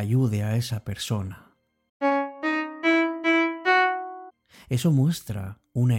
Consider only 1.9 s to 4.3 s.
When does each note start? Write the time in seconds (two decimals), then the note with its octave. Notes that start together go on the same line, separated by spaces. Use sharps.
2.02 C#4
2.43 D#4
2.84 E4
3.24 E4
3.65 F#4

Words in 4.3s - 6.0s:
Eso muestra una